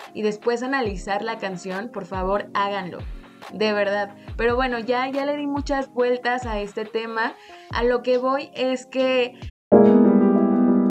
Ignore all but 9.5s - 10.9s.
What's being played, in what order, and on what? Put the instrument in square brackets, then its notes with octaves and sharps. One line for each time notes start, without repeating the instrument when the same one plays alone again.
[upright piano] G#3 A#3 [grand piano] E4
[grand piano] B3
G3
G4
E4
B3
G3